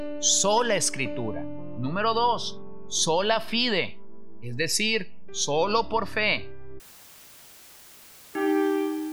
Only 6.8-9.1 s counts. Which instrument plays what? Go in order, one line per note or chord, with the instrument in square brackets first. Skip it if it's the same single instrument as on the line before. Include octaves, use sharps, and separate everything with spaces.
[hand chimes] D#4 [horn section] G4